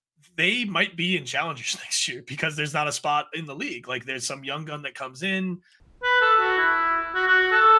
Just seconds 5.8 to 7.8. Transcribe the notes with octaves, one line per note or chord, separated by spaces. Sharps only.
B4
A4
F#4
E4
F#4
F#4
F#4
A4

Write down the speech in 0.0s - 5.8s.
They might be in challengers next year because there's not a spot in the league. Like there's some young gun that comes in